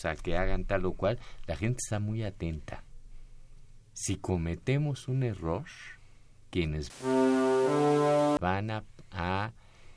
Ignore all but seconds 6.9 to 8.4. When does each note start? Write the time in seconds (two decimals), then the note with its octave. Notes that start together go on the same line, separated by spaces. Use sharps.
7.01 C3
7.64 D3